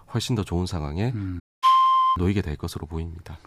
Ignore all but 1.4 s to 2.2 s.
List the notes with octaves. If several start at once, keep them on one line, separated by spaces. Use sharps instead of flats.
C6